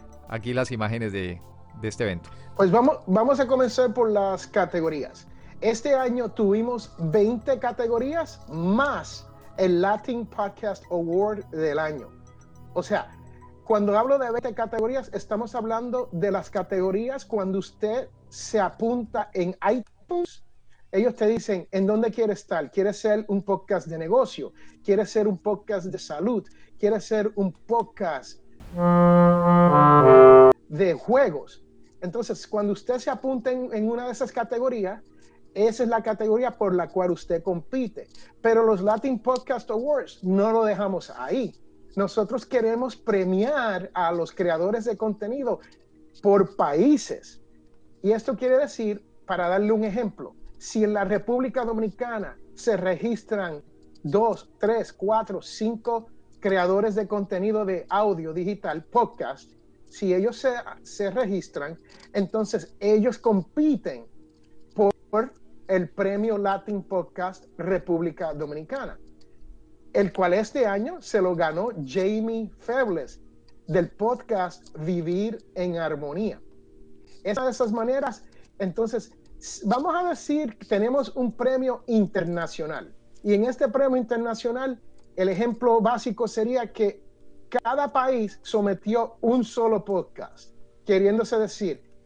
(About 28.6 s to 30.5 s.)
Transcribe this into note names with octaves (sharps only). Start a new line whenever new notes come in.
F3
F3
D3
C3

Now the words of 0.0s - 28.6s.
aquí las imágenes de, de este evento. Pues vamos, vamos a comenzar por las categorías. Este año tuvimos 20 categorías más el Latin Podcast Award del año. O sea, cuando hablo de 20 categorías, estamos hablando de las categorías cuando usted se apunta en iTunes. Ellos te dicen en dónde quieres estar. ¿Quieres ser un podcast de negocio? ¿Quieres ser un podcast de salud? ¿Quieres ser un podcast